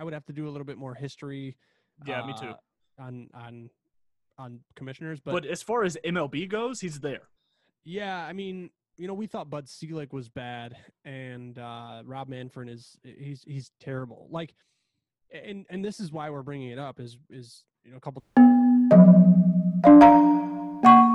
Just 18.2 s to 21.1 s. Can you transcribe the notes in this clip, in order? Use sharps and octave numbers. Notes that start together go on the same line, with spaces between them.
B3
F3 F#3 D#5
D4 D5 F5
F5 A#5
A#3 F#5 C#6